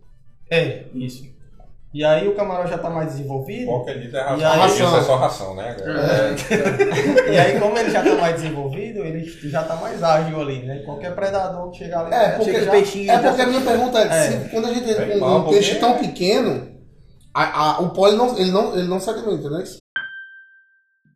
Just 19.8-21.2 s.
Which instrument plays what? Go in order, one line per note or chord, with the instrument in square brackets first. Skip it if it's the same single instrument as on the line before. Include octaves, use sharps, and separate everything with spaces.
[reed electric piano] G6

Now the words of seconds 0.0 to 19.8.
É, isso. E aí o camarão já está mais desenvolvido. Qualquer dito é E ração. aí- Hoje isso é só ração, né? E aí, como ele já está mais desenvolvido, ele já está mais ágil ali, né? Qualquer predador que chegar ali, É, porque ele já- peixinho É porque a minha pergunta é, É. se- quando a gente É tem um, um peixe porque- tão pequeno, a- a- o pó ele não, ele, não, ele não se alimenta, né?